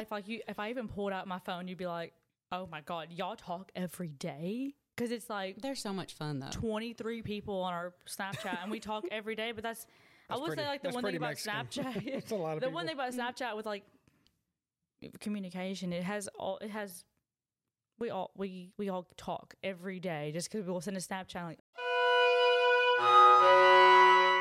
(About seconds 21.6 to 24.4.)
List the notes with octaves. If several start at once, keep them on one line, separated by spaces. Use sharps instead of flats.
B4 F5
B2 G#5 D#6
F#3 C#5 B5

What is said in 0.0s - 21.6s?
If like you, if I even pulled out my phone, you'd be like, "Oh my god, y'all talk every day." Because it's like They're so much fun though. 23 people on our Snapchat and we talk every day, but that's, I would pretty- say like the one thing pretty about Mexican. Snapchat. That's a lot of the one thing people. about Snapchat with like communication, it has all it has we all we we all talk every day just because we'll send a Snapchat like,